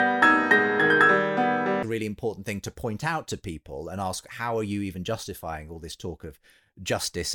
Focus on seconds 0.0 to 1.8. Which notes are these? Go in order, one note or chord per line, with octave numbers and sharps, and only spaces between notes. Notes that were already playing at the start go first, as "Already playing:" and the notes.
Already playing: G3 B3 G6 A#6
D#4 E6 G#6
G#3 G6 A#6
D#3 G#6
G6
E6 G#6
G3
B3
G3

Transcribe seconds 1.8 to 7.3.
a really important thing to point out to people and ask how are you even justifying all this talk of justice